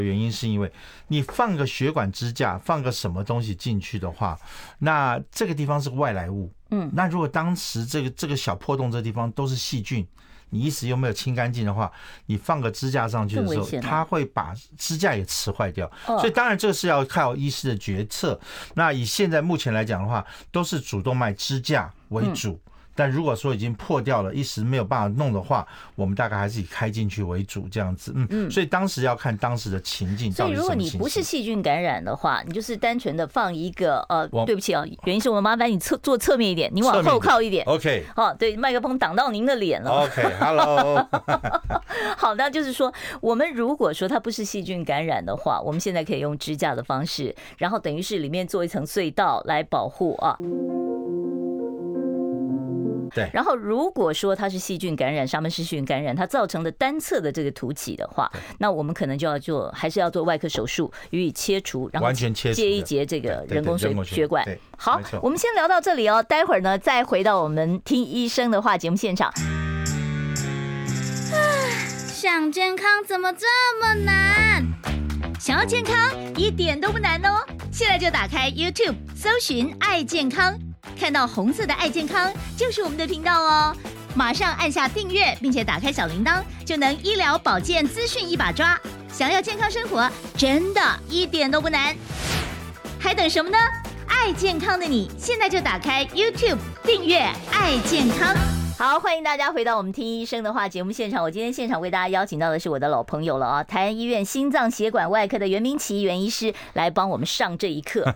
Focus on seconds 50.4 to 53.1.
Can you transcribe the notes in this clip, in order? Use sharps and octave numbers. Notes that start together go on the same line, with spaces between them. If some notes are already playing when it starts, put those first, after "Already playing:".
Already playing: F3
C4
F4
A#4
F3
C4
F4
A#4
F3
C4
F4
C3
C3
F3
A3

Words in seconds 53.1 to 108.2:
对。然后如果说它是细菌感染，上面是。细菌感染它造成的单侧的这个凸起的话，那我们可能就要做，还是要做外科手术予以切除，然后切接一节这个人工血血管。好，我们先聊到这里哦，待会儿呢再回到我们听医生的话节目现场。想健康怎么这么难？想要健康 一点都不难哦，现在就打开 YouTube 搜寻“爱健康”，看到红色的“爱健康”就是我们的频道哦。马上按下订阅，并且打开小铃铛，就能医疗保健资讯一把抓。想要健康生活，真的一点都不难，还等什么呢？爱健康的你，现在就打开 YouTube 订阅 “爱健康”。好，欢迎大家回到我们听医生的话节目现场。我今天现场为大家邀请到的是我的老朋友了啊， 台安医院心脏血管外科的袁明奇袁医师来帮我们上这一课。